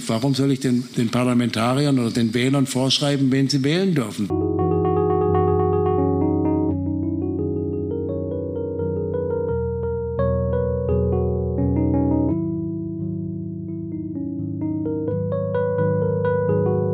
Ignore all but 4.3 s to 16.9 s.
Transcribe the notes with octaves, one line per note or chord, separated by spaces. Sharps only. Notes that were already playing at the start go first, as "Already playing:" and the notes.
Already playing: F#2 E3 D#4 E4 F#4
G#4
F#2 E3 F#4
G#4
F#4
G#4
F#4
G#4
F#2 E3
F#4
G#4
F#4
G#4
F#4
F#2 E3 C#4
D#4
D#4
F#2 D#3 F#3 C#4
D#4
E4
F#4
F#2 D#3 F#3 G#4
G#4
G#4
A#4
F#2 D#3 F#3 C#5
B4
A#4
F#2 D#3 F#3 A#4
G#4
B4
A#4
E2 B2 F#3 A#4
A#4
E2 B2 F#3 C#5
B4
E2 B2 F#3 G#4
F#4
E2 B2 F#3 C#4
D#4
C#4
D#4
G#2 D#3 F#3 E4
G#2 D#3 F#3
G#2 D#3 F#3 E4
D#4
C#4
G#2 D#3 F#3
D#4
A#4
G#2 D#3 F#3 B4
C#5
B4
G#2 D#3 F#3 B4
A#4
B4
G#2 D#3 F#3 G#4
F#4